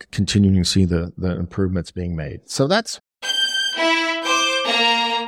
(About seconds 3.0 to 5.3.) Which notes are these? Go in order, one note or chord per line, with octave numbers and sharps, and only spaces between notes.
G6
E4
C5 D6 G6
A#3 A#5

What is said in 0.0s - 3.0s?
continue to see the, the improvements being made. So that's